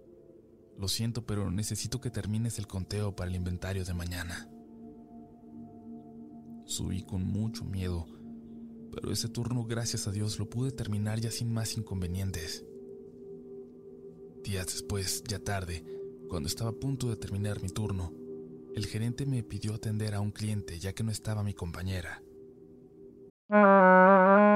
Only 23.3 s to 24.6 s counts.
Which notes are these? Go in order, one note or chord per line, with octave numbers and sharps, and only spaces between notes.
G#3
G3
F#3
G3
F#3
G3
G#3